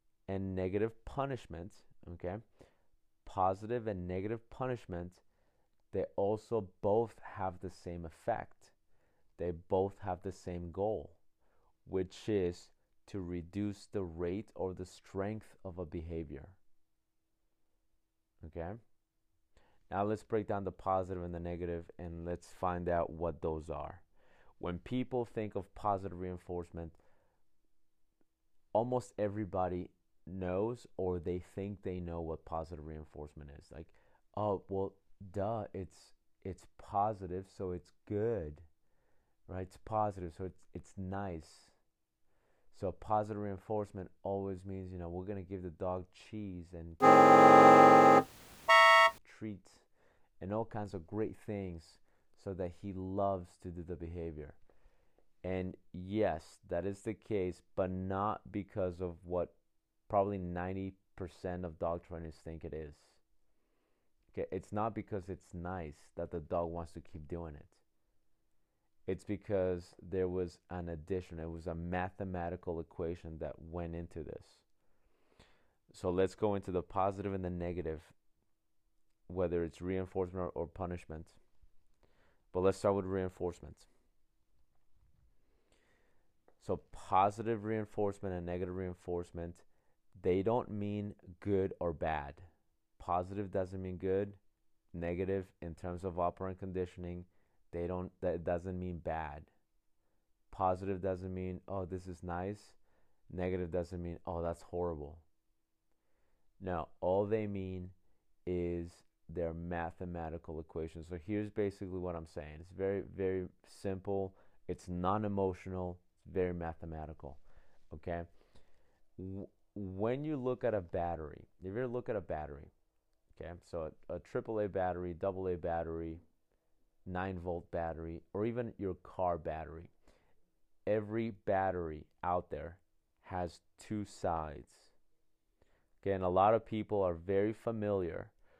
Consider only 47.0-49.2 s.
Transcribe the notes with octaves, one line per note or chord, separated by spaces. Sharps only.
A2 D#3 C4 G#4
E5 A#5 C#6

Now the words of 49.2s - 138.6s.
treats and all kinds of great things so that he loves to do the behavior. And yes, that is the case, but not because of what probably 90 percent of dog trainers think it is. Okay, it's not because it's nice that the dog wants to keep doing it. It's because there was an addition, it was a mathematical equation that went into this. So let's go into the positive and the negative, whether it's reinforcement or, or punishment. But let's start with reinforcement. So, positive reinforcement and negative reinforcement they don't mean good or bad. Positive doesn't mean good. Negative in terms of operant conditioning, they don't that doesn't mean bad. Positive doesn't mean oh this is nice. Negative doesn't mean oh that's horrible. No, all they mean is their mathematical equation. So here's basically what I'm saying. It's very very simple. It's non-emotional. It's very mathematical. Okay? When you look at a battery, if you ever look at a battery, okay, so a, a AAA battery, AA battery, 9 volt battery, or even your car battery, every battery out there has two sides. Okay, and a lot of people are very familiar